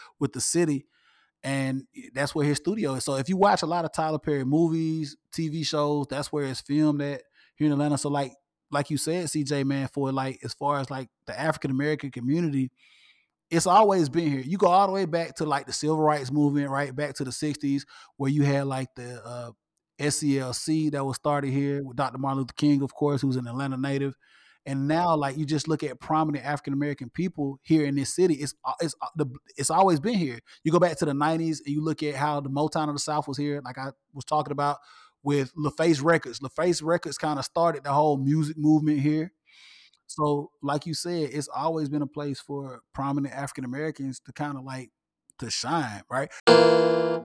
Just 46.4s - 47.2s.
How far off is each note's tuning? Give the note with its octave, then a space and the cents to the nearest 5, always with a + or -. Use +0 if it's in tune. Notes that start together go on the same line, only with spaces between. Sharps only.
E3 +0 A#3 +0 F4 -20